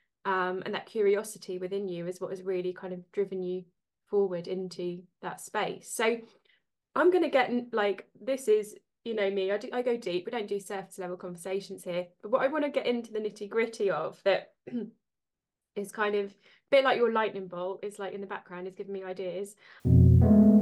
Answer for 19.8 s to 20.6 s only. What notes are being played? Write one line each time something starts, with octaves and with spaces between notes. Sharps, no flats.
F2 B2
G#3 A3 B3